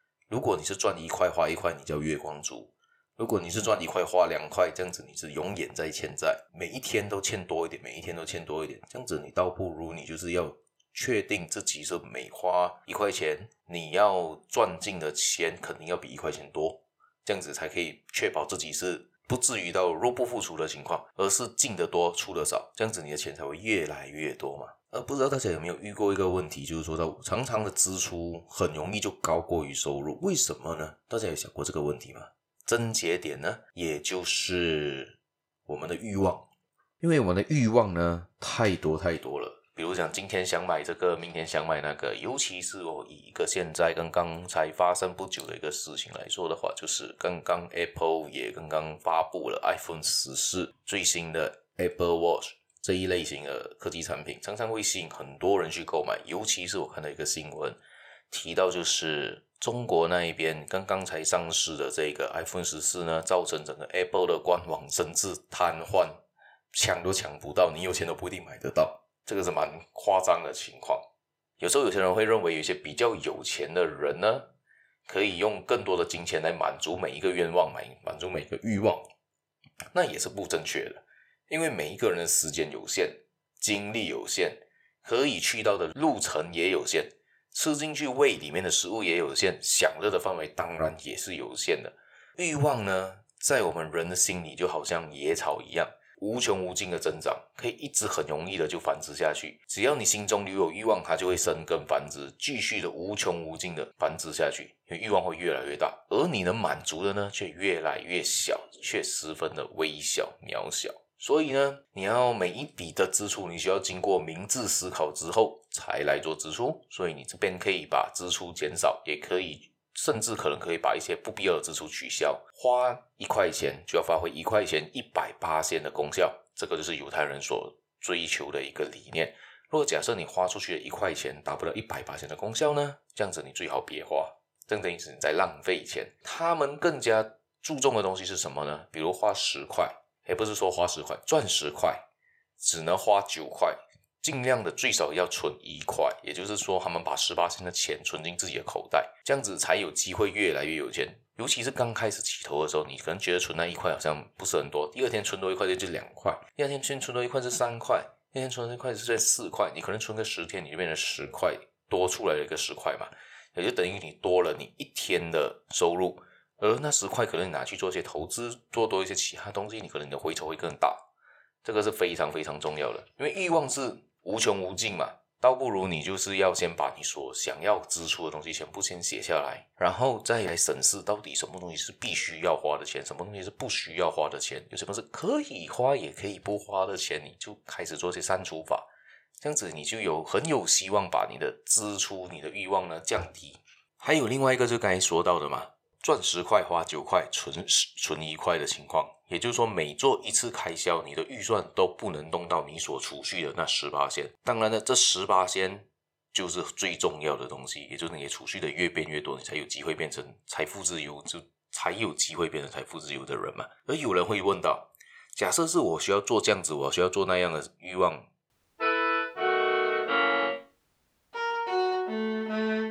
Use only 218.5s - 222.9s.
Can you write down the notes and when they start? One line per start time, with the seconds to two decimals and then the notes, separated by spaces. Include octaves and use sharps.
218.80 E4 A4 B4
219.37 B2 D#3 A3 F#4
220.06 C#3 E3 F#3 A3 A#3 C#4
221.34 A#4
221.67 F#4
222.07 A3
222.48 A3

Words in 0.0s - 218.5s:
如果你是赚一块花一块，你叫月光族；如果你是赚一块花两块，这样子你是永远在欠债，每一天都欠多一点，每一天都欠多一点，这样子你倒不如你就是要确定自己是每花一块钱，你要赚进的钱肯定要比一块钱多，这样子才可以确保自己是不至于到入不敷出的情况，而是进得多出得少，这样子你的钱才会越来越多嘛。呃，不知道大家有没有遇过一个问题，就是说到常常的支出很容易就高过于收入，为什么呢？大家有想过这个问题吗？症结点呢，也就是我们的欲望，因为我们的欲望呢太多太多了。比如讲，今天想买这个，明天想买那个，尤其是我以一个现在跟刚才发生不久的一个事情来说的话，就是刚刚 Apple 也刚刚发布了 iPhone 十四最新的 Apple Watch。这一类型的科技产品常常会吸引很多人去购买，尤其是我看到一个新闻 提到，就是中国那一边刚刚才上市的这个 iPhone 十四呢，造成整个 Apple 的官网甚至瘫痪，抢都抢不到，你有钱都不一定买得到，这个是蛮夸张的情况。有时候有些人会认为，有些比较有钱的人呢，可以用更多的金钱来满足每一个愿望，满满足每一个欲望，那也是不正确的。因为每一个人的时间有限，精力有限，可以去到的路程也有限，吃进去胃里面的食物也有限，享乐的范围当然也是有限的。欲望呢，在我们人的心里就好像野草一样，无穷无尽的增长，可以一直很容易的就繁殖下去。只要你心中留有欲望，它就会生根繁殖，继续的无穷无尽的繁殖下去。因为欲望会越来越大，而你能满足的呢，却越来越小，却十分的微小渺小。所以呢，你要每一笔的支出，你需要经过明智思考之后才来做支出。所以你这边可以把支出减少，也可以，甚至可能可以把一些不必要的支出取消。花一块钱就要发挥一块钱一百八仙的功效，这个就是犹太人所追求的一个理念。如果假设你花出去的一块钱达不到一百八仙的功效呢，这样子你最好别花，这等于是你在浪费钱。他们更加注重的东西是什么呢？比如花十块。也不是说花十块赚十块，只能花九块，尽量的最少要存一块。也就是说，他们把十八仙的钱存进自己的口袋，这样子才有机会越来越有钱。尤其是刚开始起头的时候，你可能觉得存那一块好像不是很多，第二天存多一块就就两块，第二天存存多一块是三块，第二天存多一块是在四块。你可能存个十天，你就变成十块，多出来了一个十块嘛，也就等于你多了你一天的收入。而那十块可能你拿去做一些投资，做多一些其他东西，你可能你的回酬会更大。这个是非常非常重要的，因为欲望是无穷无尽嘛，倒不如你就是要先把你所想要支出的东西全部先写下来，然后再来审视到底什么东西是必须要花的钱，什么东西是不需要花的钱，有什么是可以花也可以不花的钱，你就开始做些删除法，这样子你就有很有希望把你的支出、你的欲望呢降低。还有另外一个就刚才说到的嘛。赚十块花九块，存十存一块的情况，也就是说，每做一次开销，你的预算都不能动到你所储蓄的那十八仙。当然了，这十八仙就是最重要的东西，也就是你储蓄的越变越多，你才有机会变成财富自由，就才有机会变成财富自由的人嘛。而有人会问到，假设是我需要做这样子，我需要做那样的欲望